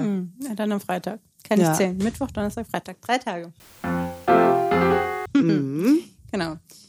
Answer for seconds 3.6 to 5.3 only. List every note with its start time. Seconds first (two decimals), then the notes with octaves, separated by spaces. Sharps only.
3.84 F2
4.28 C3 F3 A3 F4 G4
4.71 F2 G#4
4.81 G4
4.91 F#4 G#4